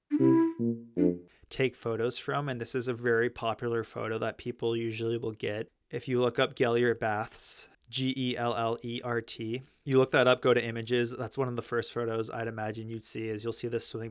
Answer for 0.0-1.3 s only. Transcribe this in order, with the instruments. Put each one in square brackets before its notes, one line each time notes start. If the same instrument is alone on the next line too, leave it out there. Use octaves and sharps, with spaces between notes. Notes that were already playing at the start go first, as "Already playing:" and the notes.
[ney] D4
[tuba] C3 [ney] E4
[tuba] A#2
[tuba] F2 [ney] D4